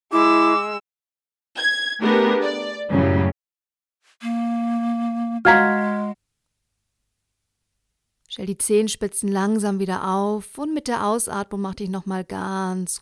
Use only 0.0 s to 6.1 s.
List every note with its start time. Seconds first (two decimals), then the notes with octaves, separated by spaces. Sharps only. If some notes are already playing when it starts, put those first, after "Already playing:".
0.12 G#3 E4 D6 E6
1.58 G#6
2.02 A3 B3 D4 G4 G#4 A#4
2.41 D5
2.91 F#2 A2 C#3 F#3 G3
4.22 A#3
5.45 G#3 F#4 F5 A#5 F6 G#6 B6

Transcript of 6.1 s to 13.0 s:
Stell die Zehenspitzen langsam wieder auf und mit der Ausatmung mach dich noch mal ganz